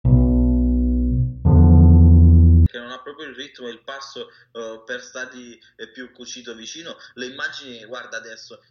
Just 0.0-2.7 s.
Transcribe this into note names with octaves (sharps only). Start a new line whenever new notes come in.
B1
E2 D3 F3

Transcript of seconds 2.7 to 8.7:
che non ha proprio il ritmo e il passo eh, per stargli eh, più cucito vicino. Le immagini, guarda adesso,